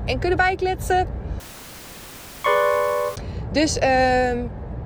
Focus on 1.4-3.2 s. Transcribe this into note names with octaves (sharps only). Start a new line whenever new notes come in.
G#4 B4 D5 C6 C#6